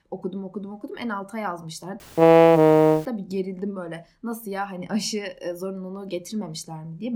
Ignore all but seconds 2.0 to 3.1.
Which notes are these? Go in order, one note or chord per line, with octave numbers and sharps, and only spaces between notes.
E3
D#3